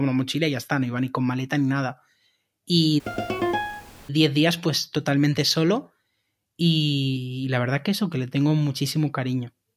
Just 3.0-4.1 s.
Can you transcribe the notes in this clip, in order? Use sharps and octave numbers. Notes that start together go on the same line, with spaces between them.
F5
F5
F#4
F4
G#5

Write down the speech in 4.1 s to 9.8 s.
10 días, pues totalmente solo. Y la verdad que eso, que le tengo muchísimo cariño.